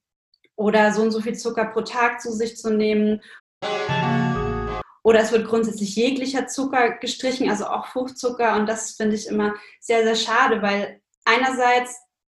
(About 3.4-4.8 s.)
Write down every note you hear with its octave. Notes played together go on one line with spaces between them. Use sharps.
F#3 G#3 G4
C#3 E3 F3 A5
A#3 F#4
A1 G#4
G#2